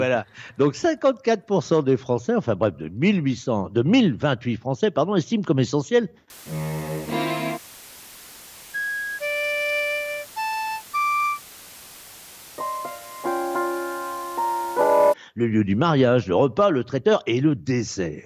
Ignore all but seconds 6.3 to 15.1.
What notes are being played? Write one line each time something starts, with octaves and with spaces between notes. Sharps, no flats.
D#2 D#3
D#3 A#3 C4 E4 F4
G#6
D5
A5
D6
D#5 C6
F5
C#4 F4 G5
F4
A#5
G#3 D4 B4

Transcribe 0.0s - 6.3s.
voilà. Donc 54% des Français, enfin bref, de 1800, de 1028 Français, pardon, estiment comme essentiel